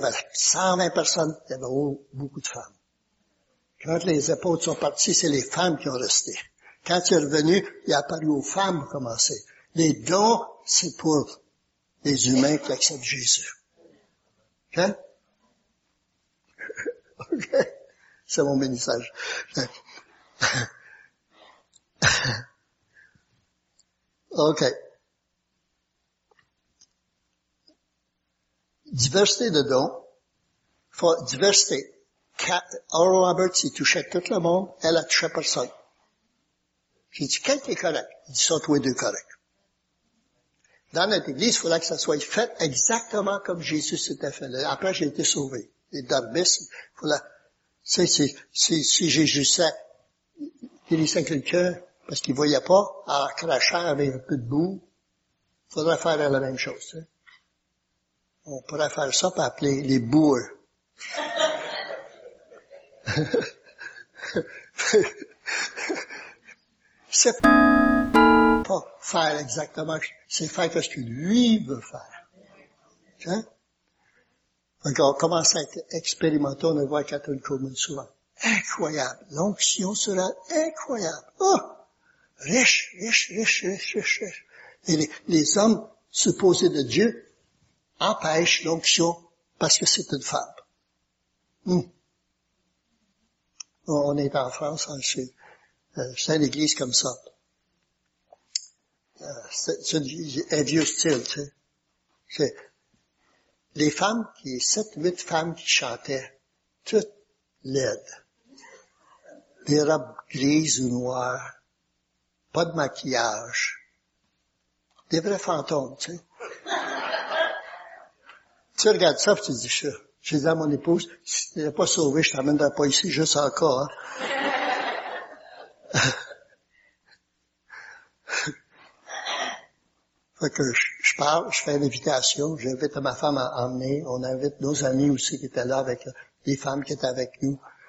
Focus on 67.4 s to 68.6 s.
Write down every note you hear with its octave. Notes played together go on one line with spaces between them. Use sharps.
A#3 C4 D4 E5 D#6 G#6
A#3 D#4 A4 G#5 B5 F6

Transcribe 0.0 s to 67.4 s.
avait 120 personnes, il y avait beaucoup de femmes. Quand les épaules sont parties, c'est les femmes qui ont resté. Quand il est revenu, il a apparu aux femmes pour commencer. Les dons, c'est pour les humains qui acceptent Jésus. OK? OK? C'est mon message. OK. Diversité de dons. Diversité. Oral Roberts, il touchait tout le monde, elle a touché personne. J'ai dit, quel est correct? Il dit, sont tous les deux corrects. Dans notre église, il fallait que ça soit fait exactement comme Jésus s'était fait. Après, j'ai été sauvé. Les darbismes, fallait, si, si, si, si Jésus quelqu'un, parce qu'il voyait pas, en crachant avec un peu de boue, il faudrait faire la même chose. On pourrait faire ça pour appeler les boueurs. c'est